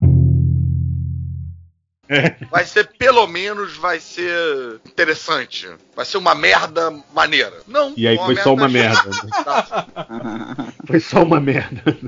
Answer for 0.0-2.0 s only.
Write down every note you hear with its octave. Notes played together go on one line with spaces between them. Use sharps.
F2 C3 E3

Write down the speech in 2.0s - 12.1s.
É. Vai ser, pelo menos, vai ser interessante. Vai ser uma merda maneira. Não. E aí foi só uma merda. Tá. Foi só uma merda.